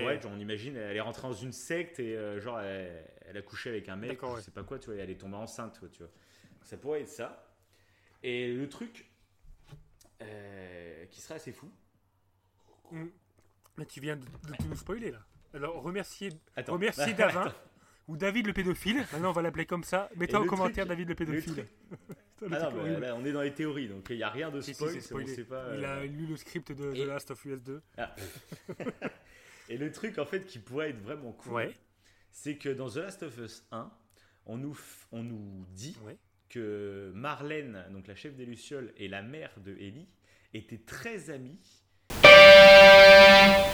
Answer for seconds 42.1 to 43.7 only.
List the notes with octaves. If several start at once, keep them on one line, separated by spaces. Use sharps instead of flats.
G3 G4 D5